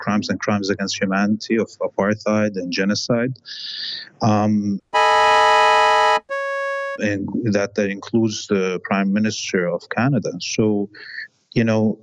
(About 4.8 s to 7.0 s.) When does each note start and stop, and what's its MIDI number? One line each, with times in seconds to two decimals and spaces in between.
4.94 6.16 69
4.94 6.16 75
4.94 6.16 80
4.94 6.16 83
6.30 6.95 73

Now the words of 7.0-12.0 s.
and that that includes the Prime Minister of Canada. So you know,